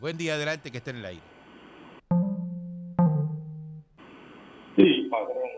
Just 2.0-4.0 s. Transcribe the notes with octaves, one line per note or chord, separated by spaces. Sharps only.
F3
G3
F3
F3
D#3
D3
D#3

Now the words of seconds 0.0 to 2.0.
Buen día, adelante, que está en el aire.